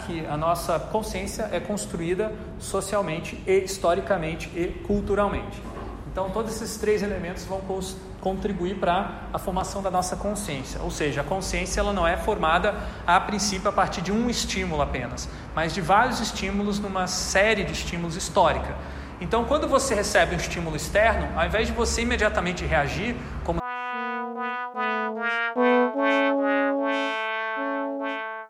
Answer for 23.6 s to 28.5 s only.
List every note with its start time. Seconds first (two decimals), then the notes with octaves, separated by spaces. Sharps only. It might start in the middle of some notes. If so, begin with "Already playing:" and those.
Already playing: B3
23.94 A#3
24.35 B3
24.74 A3 B3
25.15 A#3
25.55 A3 B3
25.96 A3 C#4
26.37 G#3
26.77 A3
27.58 C#4
27.99 A3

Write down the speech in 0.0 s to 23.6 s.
que a nossa consciência é construída socialmente e historicamente e culturalmente. Então, todos esses três elementos vão contribuir para a formação da nossa consciência. Ou seja, a consciência ela não é formada a princípio a partir de um estímulo apenas, mas de vários estímulos numa série de estímulos histórica. Então, quando você recebe um estímulo externo, ao invés de você imediatamente reagir, como